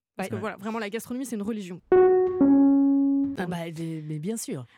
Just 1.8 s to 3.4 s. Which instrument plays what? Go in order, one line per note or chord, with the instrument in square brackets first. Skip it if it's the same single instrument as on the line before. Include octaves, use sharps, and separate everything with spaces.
[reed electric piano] F#4
C#4